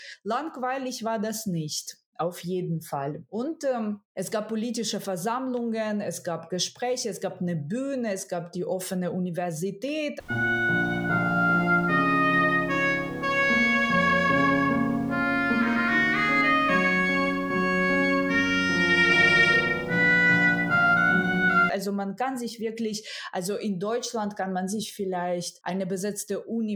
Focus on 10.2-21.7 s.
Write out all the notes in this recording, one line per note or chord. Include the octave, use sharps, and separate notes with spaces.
A#2 F#5
A#1
A#1 F5
F3
C#3 D#5
F3
D#4 C#5
B3
C#5
A#3
F2
C#3
A#3
C#4 F4
A#3
D#4
F4
D#3 F#4
G#4
C#4
D#5
F#3 C#5
C#4
F#3 C#5
C#4
F#2 A#4
F3
G#1
B3
A#1 B4
A#1
A#1 F5
F#5
F#3
F#5
F5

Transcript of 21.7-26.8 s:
Also man kann sich wirklich, also in Deutschland kann man sich vielleicht eine besetzte Uni